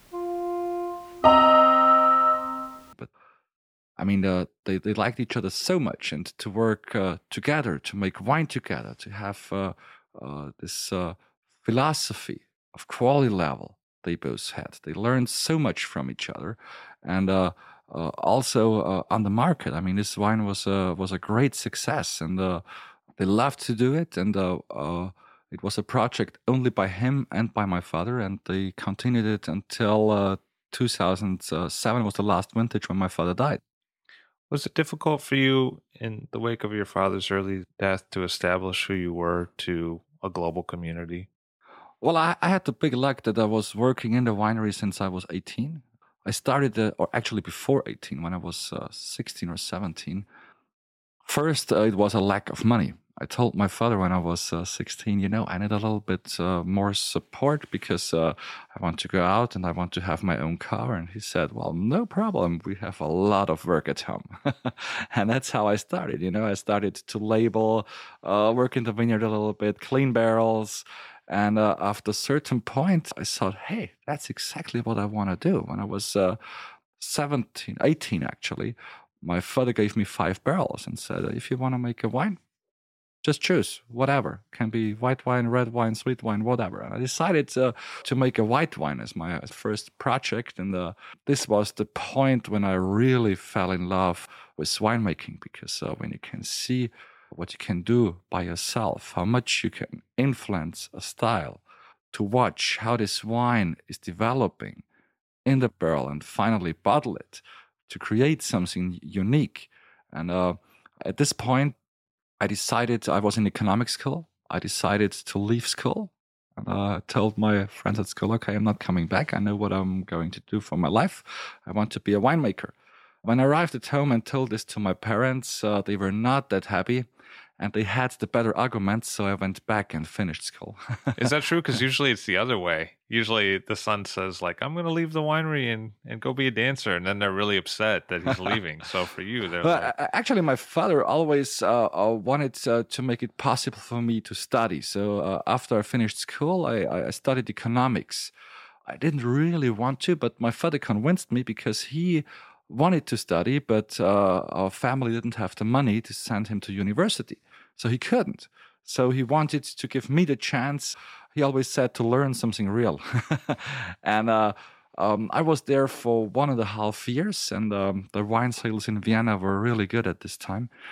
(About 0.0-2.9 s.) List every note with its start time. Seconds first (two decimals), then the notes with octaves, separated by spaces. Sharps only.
0.13 F4
1.24 C4 D#5 A#5 E6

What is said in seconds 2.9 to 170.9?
But I mean, uh, they, they liked each other so much and to work uh, together, to make wine together, to have uh, uh, this uh, philosophy of quality level they both had. They learned so much from each other. And also on the market, I mean, this wine was, was a great success. And they loved to do it. And it was a project only by him and by my father, and they continued it until uh, 2007 was the last vintage when my father died. Was it difficult for you in the wake of your father's early death to establish who you were to a global community? Well, I, I had the big luck that I was working in the winery since I was 18. I started, uh, or actually before 18, when I was uh, 16 or 17. First, uh, it was a lack of money. I told my father when I was uh, 16, you know, I need a little bit uh, more support because uh, I want to go out and I want to have my own car. And he said, well, no problem. We have a lot of work at home. and that's how I started. You know, I started to label, uh, work in the vineyard a little bit, clean barrels. And uh, after a certain point, I thought, hey, that's exactly what I want to do. When I was uh, 17, 18, actually, my father gave me five barrels and said, if you want to make a wine, just choose whatever. Can be white wine red wine sweet wine whatever. And i decided to, to make a white wine as my first project. And uh, this was the point when i really fell in love with winemaking because uh, when you can see what you can do by yourself how much you can influence a style to watch how this wine is developing in the barrel and finally bottle it to create something unique. And uh, at this point I decided I was in economics school. I decided to leave school and uh, told my friends at school, okay, I'm not coming back. I know what I'm going to do for my life. I want to be a winemaker. When I arrived at home and told this to my parents, uh, they were not that happy and they had the better arguments, so I went back and finished school. Is that true? Because usually it's the other way. Usually the son says like, "I'm going to leave the winery and, and go be a dancer," and then they're really upset that he's leaving. so for you, they're well, like, actually, my father always uh, uh, wanted uh, to make it possible for me to study. So uh, after I finished school, I, I studied economics. I didn't really want to, but my father convinced me because he wanted to study, but uh, our family didn't have the money to send him to university. So he couldn't. So he wanted to give me the chance. He always said to learn something real. and uh, um, I was there for one and a half years, and um, the wine sales in Vienna were really good at this time.